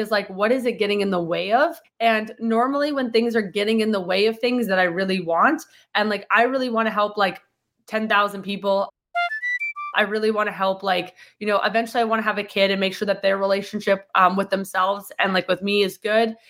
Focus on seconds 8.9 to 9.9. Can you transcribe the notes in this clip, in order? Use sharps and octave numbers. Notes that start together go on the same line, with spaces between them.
F5
A6
B6
D7
D6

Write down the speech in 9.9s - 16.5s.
I really want to help, like, you know, eventually I want to have a kid and make sure that their relationship um, with themselves and like with me is good.